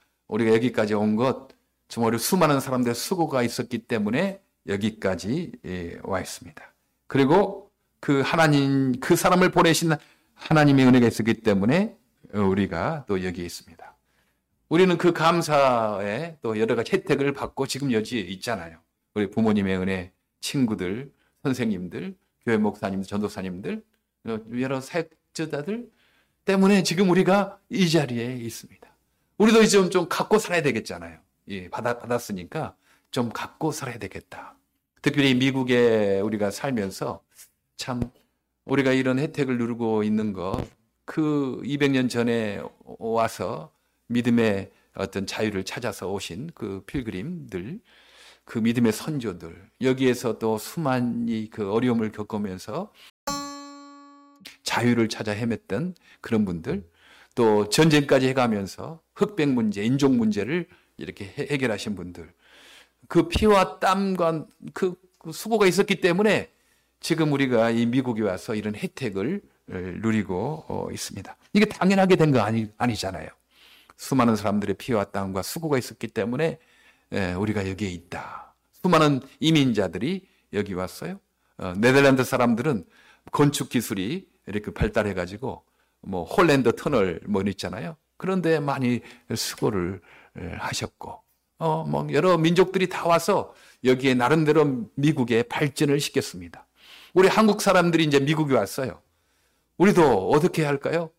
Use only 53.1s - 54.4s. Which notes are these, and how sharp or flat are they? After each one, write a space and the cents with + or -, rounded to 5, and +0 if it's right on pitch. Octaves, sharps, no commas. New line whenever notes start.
C#4 +40